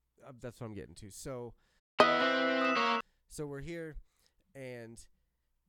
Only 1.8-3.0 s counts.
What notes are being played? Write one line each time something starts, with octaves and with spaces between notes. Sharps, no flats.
B3 E4 D#5 E6 F#6 B6
E3 C4 F#6
D#6 E7
A#3 A#4 C#5